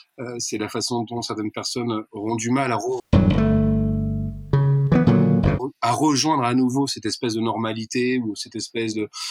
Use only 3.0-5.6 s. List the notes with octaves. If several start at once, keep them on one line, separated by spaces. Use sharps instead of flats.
E1 G2 F#3
G1 A3
C#3
E3 F3 B3
A#2 D3 D#3 F#3
G1 F2 C#3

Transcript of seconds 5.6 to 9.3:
à, rejoindre à nouveau cette espèce de normalité ou cette espèce de